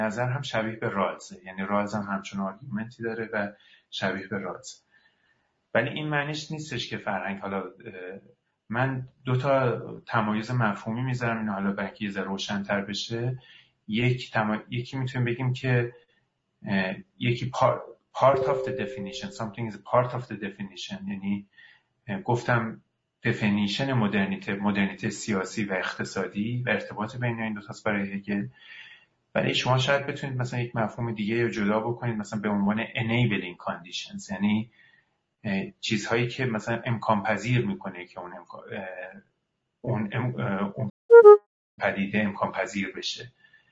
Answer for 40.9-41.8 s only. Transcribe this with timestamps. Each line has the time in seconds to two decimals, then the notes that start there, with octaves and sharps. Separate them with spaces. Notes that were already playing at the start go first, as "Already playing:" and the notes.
41.11 A#4
41.24 G#4